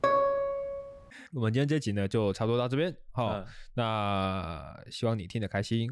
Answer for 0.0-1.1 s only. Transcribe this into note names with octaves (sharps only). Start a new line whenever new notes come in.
C#5